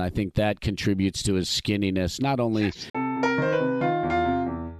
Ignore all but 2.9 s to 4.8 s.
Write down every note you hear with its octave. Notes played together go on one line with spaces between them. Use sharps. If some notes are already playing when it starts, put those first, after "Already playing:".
C3 A4
C3
A#4
D#3 C5
B4
C3
D#3 F4
E2
F4
C3
E2